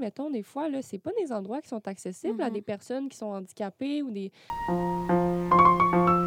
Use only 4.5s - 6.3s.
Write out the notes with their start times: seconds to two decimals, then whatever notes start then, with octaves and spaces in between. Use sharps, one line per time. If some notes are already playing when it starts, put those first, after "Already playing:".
Already playing: A#5
4.68 F3
5.09 F3
5.51 F3 C6
5.59 C#6
5.65 C6
5.80 C#6
5.93 F3
6.07 E6